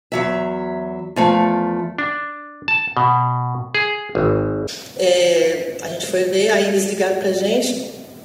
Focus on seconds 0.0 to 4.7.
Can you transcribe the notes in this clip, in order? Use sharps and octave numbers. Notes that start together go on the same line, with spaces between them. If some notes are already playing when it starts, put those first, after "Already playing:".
E2 F#3 E5
E2 F3 A3
D4
A5
B2
G#4
G#1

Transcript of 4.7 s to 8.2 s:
É, a gente foi ver, aí eles ligaram para a gente,